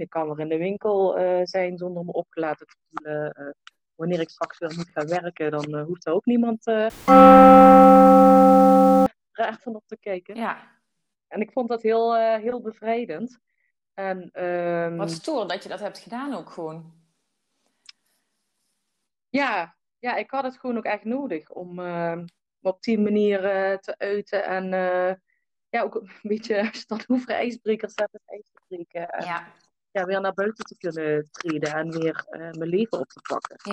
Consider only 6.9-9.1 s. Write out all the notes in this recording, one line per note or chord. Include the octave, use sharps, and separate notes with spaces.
G3 C#4 C5 G5 C#6 E6